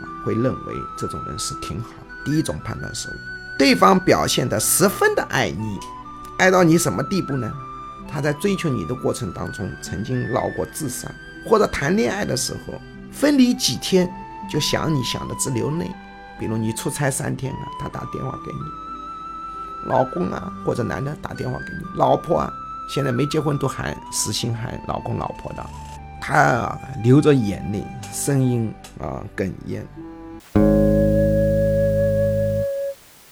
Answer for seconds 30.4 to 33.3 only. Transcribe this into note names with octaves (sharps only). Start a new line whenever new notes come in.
G#1 G#2 C#5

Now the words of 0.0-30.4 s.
会认为这种人是挺好。第一种判断失误，对方表现得十分的爱你，爱到你什么地步呢？他在追求你的过程当中，曾经闹过自杀，或者谈恋爱的时候分离几天就想你想的直流泪。比如你出差三天啊，他打电话给你，老公啊或者男的打电话给你，老婆啊现在没结婚都喊死心喊老公老婆的，他啊流着眼泪，声音啊哽咽。